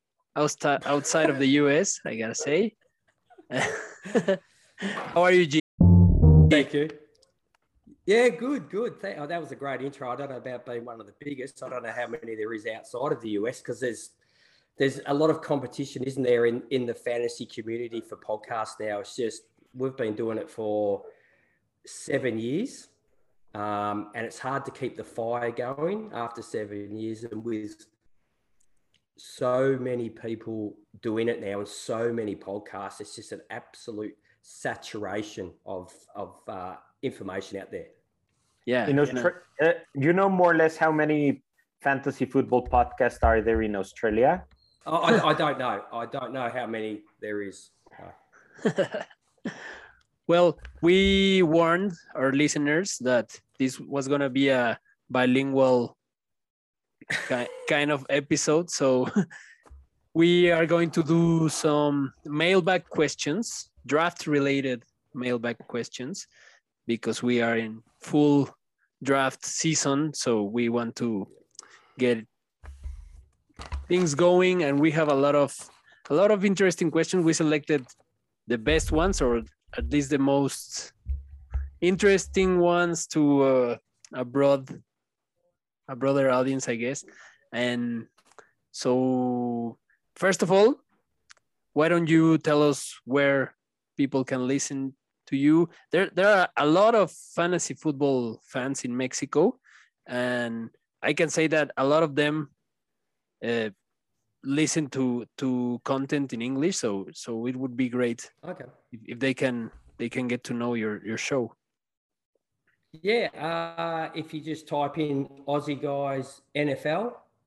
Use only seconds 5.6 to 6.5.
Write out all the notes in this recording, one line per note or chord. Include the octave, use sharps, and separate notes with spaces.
F#2 F3
D1
E2 D#3